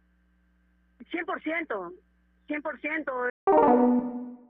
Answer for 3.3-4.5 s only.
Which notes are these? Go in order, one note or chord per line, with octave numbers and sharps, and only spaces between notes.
G4
D#4
A#4
D4
B3